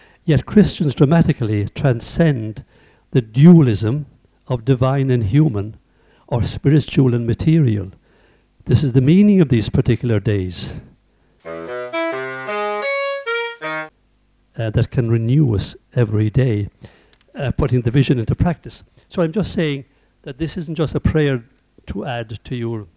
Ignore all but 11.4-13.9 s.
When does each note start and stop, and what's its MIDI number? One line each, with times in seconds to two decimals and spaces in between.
11.46 11.65 40
11.67 11.86 47
11.93 12.10 64
12.11 12.44 48
12.48 12.80 56
12.82 13.17 73
13.27 13.50 70
13.62 13.80 51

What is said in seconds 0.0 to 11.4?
Yet Christians dramatically transcend the dualism of divine and human, or spiritual and material. This is the meaning of these particular days